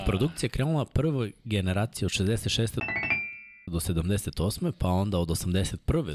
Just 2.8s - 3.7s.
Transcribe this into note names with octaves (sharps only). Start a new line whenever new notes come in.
E7
B6
C#7
E7
D7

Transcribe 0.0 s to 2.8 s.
Produkcija je krenula prvoj generaciji od 66.